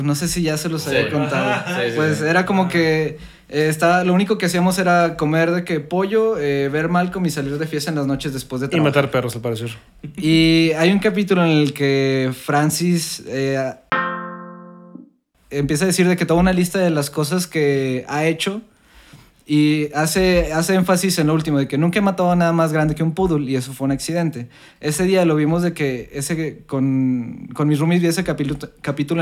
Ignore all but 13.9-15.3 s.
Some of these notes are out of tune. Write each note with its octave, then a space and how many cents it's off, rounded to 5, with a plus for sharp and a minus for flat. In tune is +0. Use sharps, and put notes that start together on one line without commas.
F3 +15 A3 +0 C4 +0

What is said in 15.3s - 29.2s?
empieza a decir de que toda una lista de las cosas que ha hecho y hace, hace énfasis en lo último, de que nunca he matado a nada más grande que un poodle y eso fue un accidente. Ese día lo vimos de que ese, con, con mis roomies vi ese capítulo, capítulo